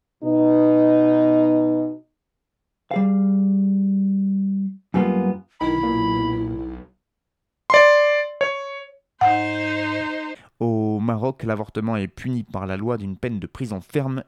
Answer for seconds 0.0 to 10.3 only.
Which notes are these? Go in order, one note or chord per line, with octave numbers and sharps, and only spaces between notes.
B2 D#4
G3 G#4 F5
F#2 G3 A#3 B3 F4
B1 D#3 E4 B5
A#2
D5 C6
C#5
G#2 D#4 C5 F#5